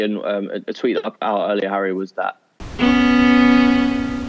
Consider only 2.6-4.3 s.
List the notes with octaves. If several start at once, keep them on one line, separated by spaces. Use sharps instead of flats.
B3 C#4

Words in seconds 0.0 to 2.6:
And um, a tweet out earlier, Harry, was that